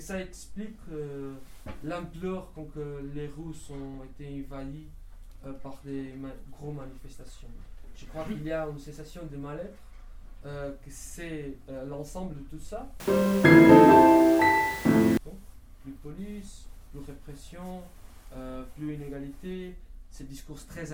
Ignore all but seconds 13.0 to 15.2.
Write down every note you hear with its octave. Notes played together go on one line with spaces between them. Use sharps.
G3 C5
F#1 F2 E3 G#6 C7
F3 C4 D#4 A4 D#5
E4 G4 C5 A5
A5 B6
F2 A2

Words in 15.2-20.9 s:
donc, plus police, plus répression, plus inégalité, ce discours très